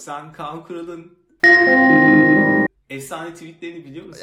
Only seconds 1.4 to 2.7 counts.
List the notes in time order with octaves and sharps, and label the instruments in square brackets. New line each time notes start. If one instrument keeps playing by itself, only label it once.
[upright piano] F4 [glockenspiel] A#6
[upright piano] C4
D#3
D#3
G3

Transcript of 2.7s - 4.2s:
efsane tweetlerini biliyor musun?